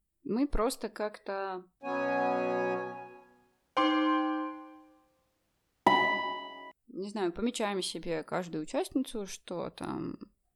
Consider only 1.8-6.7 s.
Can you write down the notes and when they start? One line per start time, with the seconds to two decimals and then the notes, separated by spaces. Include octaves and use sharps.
1.84 B2 F#3 B3 C#4 C#5 G#5
3.77 D#4 C5 G5 C6 D6
5.86 B5